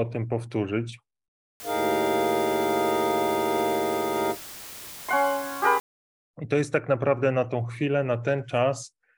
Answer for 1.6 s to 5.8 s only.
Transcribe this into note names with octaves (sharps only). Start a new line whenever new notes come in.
D#2 A2 D#4 G#4 A#4 F5
C#4 F#5 C6
G4 G#4 A#4 B5